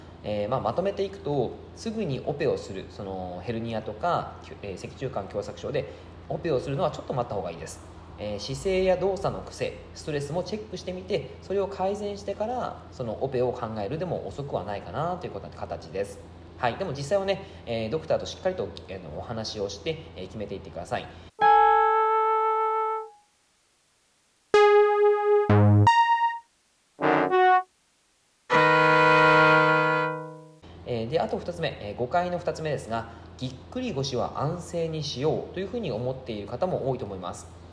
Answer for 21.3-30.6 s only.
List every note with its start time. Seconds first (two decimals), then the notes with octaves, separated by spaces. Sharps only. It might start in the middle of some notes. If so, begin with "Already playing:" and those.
21.41 A4 G#5
24.54 G#4
25.50 G#2
25.87 A#5
27.00 F#2 D3 D#3
27.30 F#4
28.50 D#3 B4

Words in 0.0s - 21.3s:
えー、まあ、まとめていくとすぐにオペをするそのヘルニアとか、えー、脊柱管狭窄症でオペをするのはちょっと待った方がいいです、えー、姿勢や動作の癖ストレスもチェックしてみてそれを改善してからそのオペを考えるでも遅くはないかなということ形です。はい、でも実際はね、えドクターとしっかりと、えー、お話をして、え決めていってください、